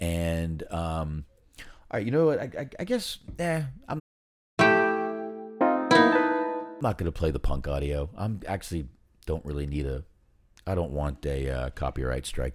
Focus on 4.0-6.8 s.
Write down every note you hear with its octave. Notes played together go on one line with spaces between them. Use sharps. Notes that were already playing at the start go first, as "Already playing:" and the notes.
A3 E4 G4
C4 D#4 F4
A#3 B3 D#4 E4
B4 A5